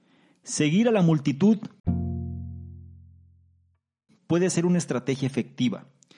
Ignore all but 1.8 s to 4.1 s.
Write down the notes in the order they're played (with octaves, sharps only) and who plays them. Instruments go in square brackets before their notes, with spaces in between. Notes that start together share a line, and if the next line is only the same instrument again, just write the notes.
[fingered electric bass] F2 C3 F3 A#3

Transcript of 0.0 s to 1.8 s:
Seguir a la multitud